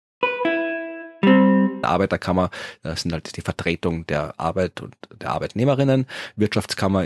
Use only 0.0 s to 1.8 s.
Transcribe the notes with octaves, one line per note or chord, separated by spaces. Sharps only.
B4
E4
G3 C4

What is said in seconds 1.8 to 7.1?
Arbeiterkammer, das sind halt die Vertretung der Arbeit und der Arbeitnehmerinnen. Wirtschaftskammer